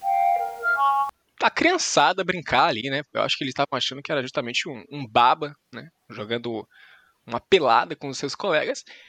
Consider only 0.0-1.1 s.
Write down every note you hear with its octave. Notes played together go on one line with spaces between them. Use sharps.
F5 G5
A#4
E5 F5 F6
G#5 C#6